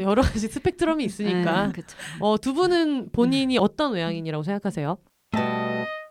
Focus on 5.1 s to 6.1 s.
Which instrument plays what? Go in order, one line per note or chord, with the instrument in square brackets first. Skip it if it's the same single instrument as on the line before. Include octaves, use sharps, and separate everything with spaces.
[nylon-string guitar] B2 G3 [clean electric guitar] A3 A5 [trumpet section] D#5